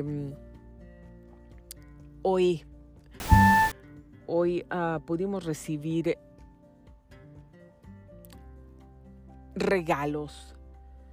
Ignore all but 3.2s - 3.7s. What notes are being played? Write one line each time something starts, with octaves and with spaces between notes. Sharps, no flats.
G2 A5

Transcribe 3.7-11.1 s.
hoy ah, pudimos recibir regalos,